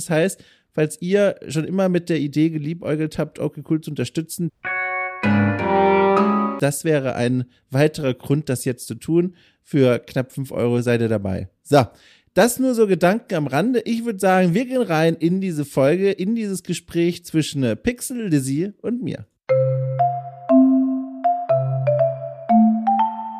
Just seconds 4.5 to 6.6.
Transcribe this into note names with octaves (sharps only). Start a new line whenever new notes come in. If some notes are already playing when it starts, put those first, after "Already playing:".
F#4 C#5
G#2 C#3 A#3 D4 B4
F2 G3 A#4
G#3 C#4 E4 F#4 D#6